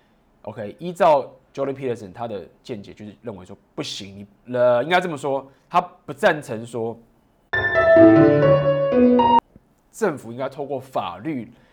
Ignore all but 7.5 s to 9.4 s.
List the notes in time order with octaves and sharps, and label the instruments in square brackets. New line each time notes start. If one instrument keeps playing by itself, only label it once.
[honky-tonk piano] A6
E5
A2
D3
C#5
B3
A#5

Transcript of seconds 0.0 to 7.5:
OK，依照 Jordan Peterson 他的见解，就是认为说不行，你呃应该这么说，他不赞成说